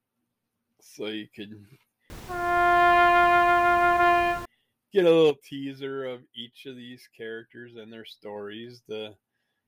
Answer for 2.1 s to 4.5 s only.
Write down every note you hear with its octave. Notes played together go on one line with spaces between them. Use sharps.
F4
F4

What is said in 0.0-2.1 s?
So you could